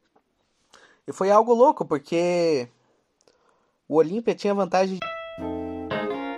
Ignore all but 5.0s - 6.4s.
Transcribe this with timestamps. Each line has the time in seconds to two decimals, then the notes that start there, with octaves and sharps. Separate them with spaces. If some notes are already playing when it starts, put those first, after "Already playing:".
5.02 E5
5.38 F2 C4 D#4 A4
5.91 G#3 A3 D#4 G#4 C5
6.10 C#4 F4 A#4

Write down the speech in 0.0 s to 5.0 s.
E foi algo louco, porque o Olímpia tinha vantagem